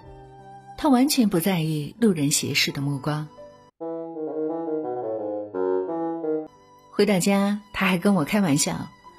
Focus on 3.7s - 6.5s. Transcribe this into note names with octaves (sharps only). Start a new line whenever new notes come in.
E3
D#3
C#3
D#3
E3
D#3
B2
B2
A2
G#2
F#2
E3
D#3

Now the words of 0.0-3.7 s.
他完全不在意路人斜视的目光。